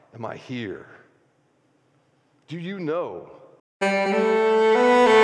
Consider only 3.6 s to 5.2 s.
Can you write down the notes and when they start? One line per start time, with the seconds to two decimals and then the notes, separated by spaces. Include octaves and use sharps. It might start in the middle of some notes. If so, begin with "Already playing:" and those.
3.82 G3
4.06 G3
4.13 A3
4.75 B3
5.07 A3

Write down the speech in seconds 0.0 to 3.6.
am I here? Do you know